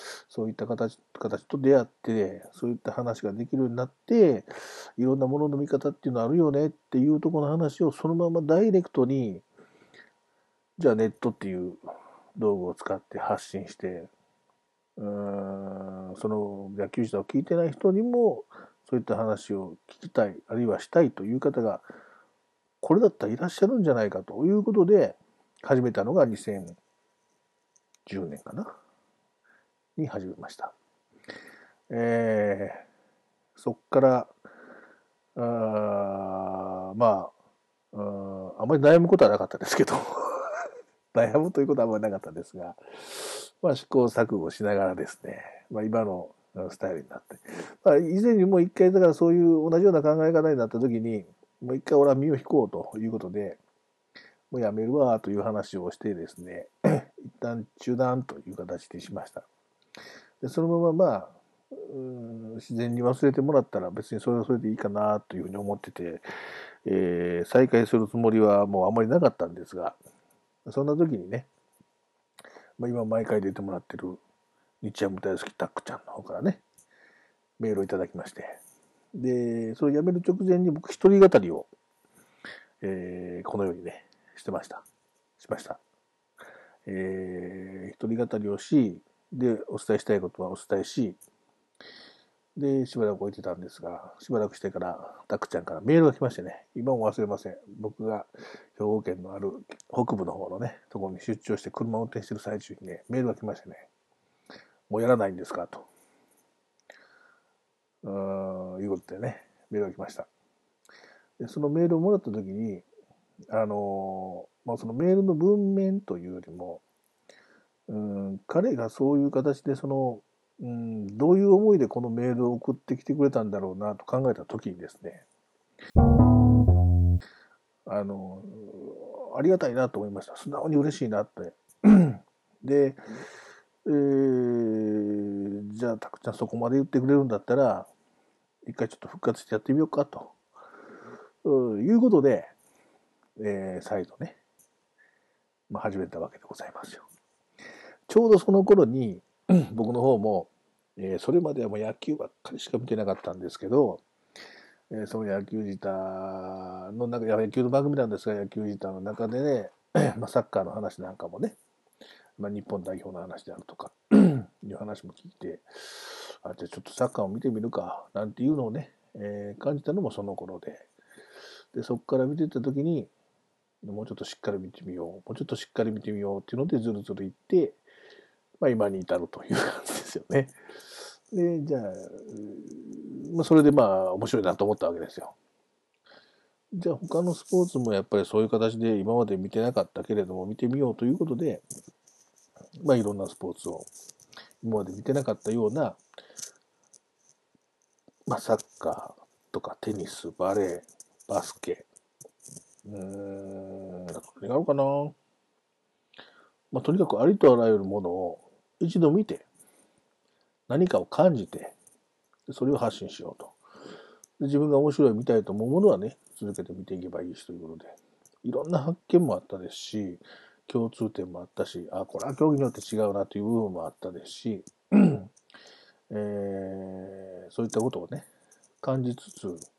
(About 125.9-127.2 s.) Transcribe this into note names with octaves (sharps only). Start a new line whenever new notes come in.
D#1 C#2 A#3
D2 A2 B3
F2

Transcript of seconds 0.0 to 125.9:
そういった形、形と出会って、そういった話ができるようになって、いろんなものの見方っていうのあるよねっていうところの話をそのままダイレクトに、じゃあネットっていう道具を使って発信して、うーんその野球自体を聞いてない人にも、そういった話を聞きたい、あるいはしたいという方が、これだったらいらっしゃるんじゃないかということで、始めたのが2010 年かなに始めました。えー、そっから、あまああ、あまり悩むことはなかったですけど悩むということはあまりなかったですが、まあ試行錯誤しながらですね、まあ今のスタイルになって。まあ以前にも一回だからそういう同じような考え方になった時に、もう一回俺は身を引こうということで、もうやめるわという話をしてですね、 一旦中断という形でしました。でそのまままあ、自然に忘れてもらったら別にそれはそれでいいかなというふうに思ってて、えー、再開するつもりはもうあまりなかったんですが、そんな時にね、まあ、今毎回出てもらってる日ハム大好きタックちゃんの方からね、メールをいただきまして、で、それを辞める直前に僕一人語りを、えー、このようにね、してました。しました。えー、一人語りをし、で、お伝えしたいことはお伝えし、で、しばらく置いてたんですが、しばらくしてから、たくちゃんからメールが来ましてね、今も忘れません。僕が兵庫県のある北部の方のね、ところに出張して車を運転してる最中にね、メールが来ましてね、もうやらないんですかと。いうことでね、メールが来ました。で、そのメールをもらったときに、あの、まあ、そのメールの文面というよりも、うん、彼がそういう形でその、うん、どういう思いでこのメールを送ってきてくれたんだろうなと考えたときにですね、